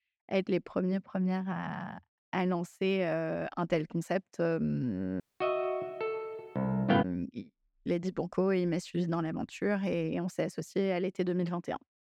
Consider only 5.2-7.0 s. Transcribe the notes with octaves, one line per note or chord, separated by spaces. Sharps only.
F#4 D#5 E5
A4
C2
G1 F#2 A2 B3 F5 G5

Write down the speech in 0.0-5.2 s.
être les premiers, premières à, à lancer un tel concept,